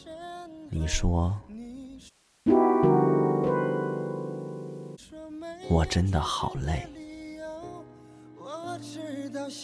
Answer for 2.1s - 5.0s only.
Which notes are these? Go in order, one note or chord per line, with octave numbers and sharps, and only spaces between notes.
B3 D#4 E4 F#4 G4
D3 F3 G3 F#4 A#4
B4 C5